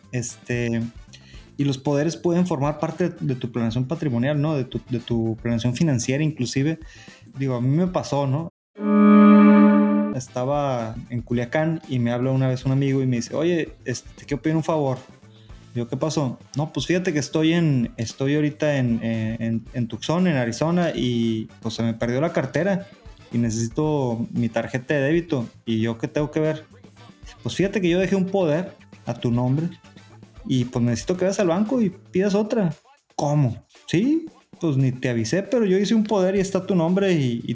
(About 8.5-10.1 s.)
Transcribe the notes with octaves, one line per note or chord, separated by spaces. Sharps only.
G#3 D4